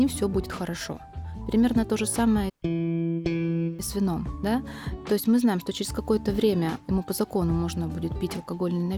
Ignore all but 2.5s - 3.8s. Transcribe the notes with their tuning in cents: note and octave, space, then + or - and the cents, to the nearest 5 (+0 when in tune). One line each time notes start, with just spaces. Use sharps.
E3 +20
E3 +20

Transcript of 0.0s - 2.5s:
ним все будет хорошо. Примерно то же самое